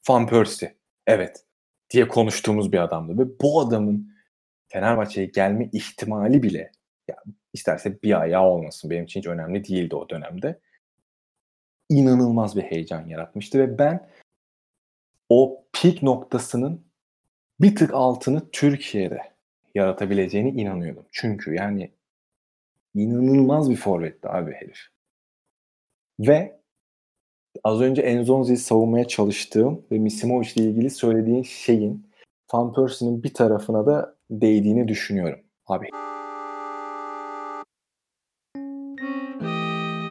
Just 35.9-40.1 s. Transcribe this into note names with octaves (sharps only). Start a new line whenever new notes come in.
D4 G4 G#4
C#4
C4 C#4 A#6
E3 A3 G4 D#5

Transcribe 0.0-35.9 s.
Van Persie. Evet diye konuştuğumuz bir adamdı. Ve bu adamın Fenerbahçe'ye gelme ihtimali bile ya isterse bir ayağı olmasın benim için hiç önemli değildi o dönemde. İnanılmaz bir heyecan yaratmıştı ve ben o peak noktasının bir tık altını Türkiye'de yaratabileceğine inanıyordum. Çünkü yani inanılmaz bir forvetti abi herif. Ve az önce Enzonzi'yi savunmaya çalıştığım ve Misimovic ile ilgili söylediğin şeyin Van Persie'nin bir tarafına da değdiğini düşünüyorum. Abi